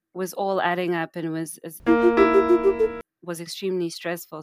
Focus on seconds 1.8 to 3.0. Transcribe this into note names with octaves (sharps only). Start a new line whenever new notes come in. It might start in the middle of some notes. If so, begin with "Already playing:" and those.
A#3 E4
F4
E4 G4
G4
F4
G4
A4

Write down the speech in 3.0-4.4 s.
was extremely stressful.